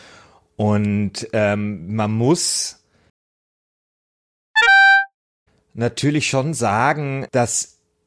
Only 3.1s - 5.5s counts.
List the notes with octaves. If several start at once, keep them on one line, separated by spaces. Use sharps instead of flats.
A5
A#4
G5